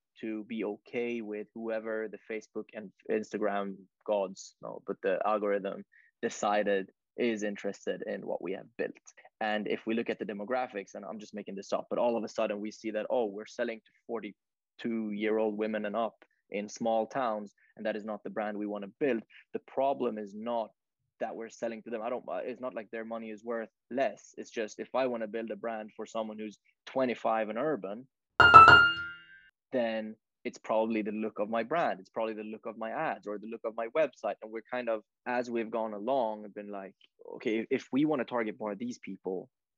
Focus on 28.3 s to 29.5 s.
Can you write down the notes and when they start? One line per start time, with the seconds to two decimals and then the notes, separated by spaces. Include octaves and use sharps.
28.40 F6
28.54 E6
28.68 F6